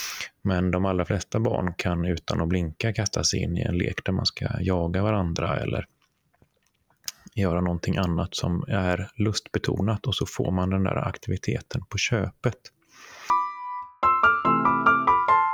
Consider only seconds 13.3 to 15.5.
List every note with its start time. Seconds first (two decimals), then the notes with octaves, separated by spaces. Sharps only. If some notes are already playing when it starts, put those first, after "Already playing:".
Already playing: B5 D6
14.03 C6 E6
14.23 D6 F6
14.45 C3 E3 A3 C6 E6
14.65 B5 D6
14.86 D6 F6
15.07 B5 D6
15.28 A5 C6